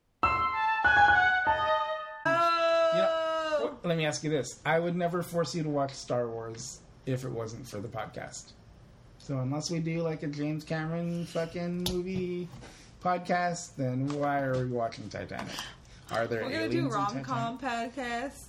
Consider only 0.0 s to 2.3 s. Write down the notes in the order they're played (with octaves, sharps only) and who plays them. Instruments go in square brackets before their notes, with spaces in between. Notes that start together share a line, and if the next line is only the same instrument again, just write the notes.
[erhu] C6 [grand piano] E6
[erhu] A5
[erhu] G#5 [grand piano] F#6
[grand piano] G#6
F#6
[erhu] F#5
[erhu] D#5 [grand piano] A5